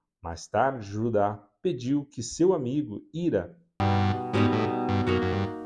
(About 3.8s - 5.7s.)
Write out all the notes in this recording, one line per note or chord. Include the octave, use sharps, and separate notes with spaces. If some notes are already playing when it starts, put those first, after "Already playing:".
Already playing: G2 B2 G3 B3 D#4
G#2 B2 G3 B3 D#4
A2
G2
F#2 A#3 D#4 F#4
F#2
G2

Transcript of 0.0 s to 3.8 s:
Mais tarde, Judá pediu que seu amigo Ira,